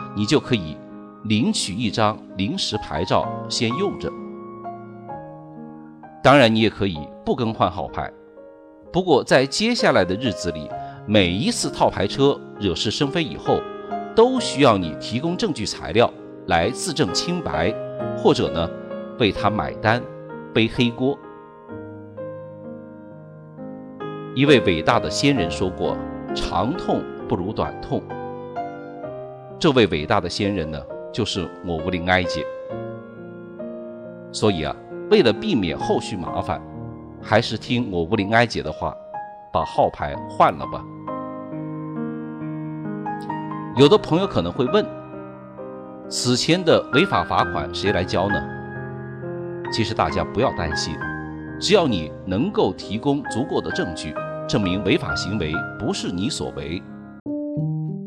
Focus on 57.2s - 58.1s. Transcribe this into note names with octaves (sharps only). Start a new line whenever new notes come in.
D4
D#3
G3